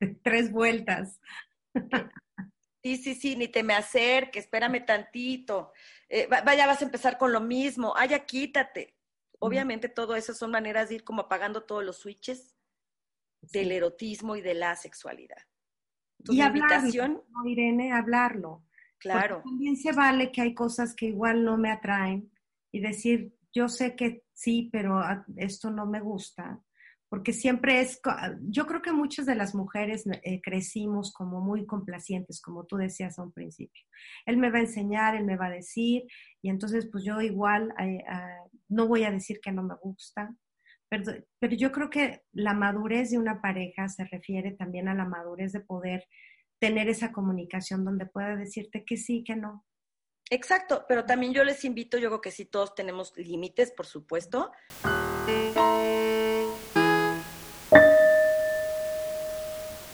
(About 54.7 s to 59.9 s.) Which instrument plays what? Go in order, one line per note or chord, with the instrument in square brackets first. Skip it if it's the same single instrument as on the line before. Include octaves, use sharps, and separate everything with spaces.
[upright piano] D#1 F#6
[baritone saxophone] A3
[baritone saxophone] A3 [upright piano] E4 A#5 C6
[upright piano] E3 [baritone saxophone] G#4
[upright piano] D#5 A6